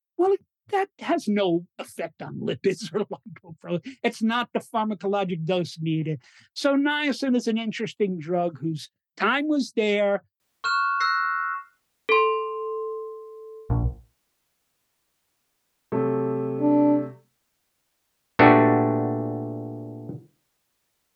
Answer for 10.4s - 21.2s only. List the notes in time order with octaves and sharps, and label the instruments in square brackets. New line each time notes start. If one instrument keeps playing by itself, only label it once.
[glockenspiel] C#6 F6 F#6 E7
E6 F#6 A#6 C7
[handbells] A4 C6
[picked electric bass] A#1
[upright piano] C3 F#3 A3
[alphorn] D4
[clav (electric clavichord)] A#2 A3 B3 D4 F#4 G4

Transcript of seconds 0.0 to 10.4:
well, that has no effect on lipids or lipoprotein. It's not the pharmacologic dose needed. So niacin is an interesting drug whose time was there,